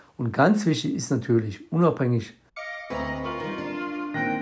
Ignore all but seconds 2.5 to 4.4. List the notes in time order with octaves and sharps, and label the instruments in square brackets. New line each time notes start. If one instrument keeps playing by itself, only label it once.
[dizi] D#5 [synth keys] F5 D6 C#7
[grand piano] D2 [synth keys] C4 A#5 [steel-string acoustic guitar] B4 [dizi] D#5
[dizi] F4 [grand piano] A#4 C#6 F#7
[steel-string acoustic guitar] D#3 G3
D4
[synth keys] A#2 D#3 [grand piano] C4 F#6 A#6 [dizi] G5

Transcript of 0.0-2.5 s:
Und ganz wichtig ist natürlich, unabhängig